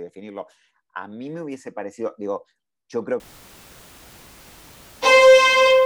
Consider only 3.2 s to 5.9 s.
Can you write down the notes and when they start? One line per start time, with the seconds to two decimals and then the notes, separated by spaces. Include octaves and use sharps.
5.03 C5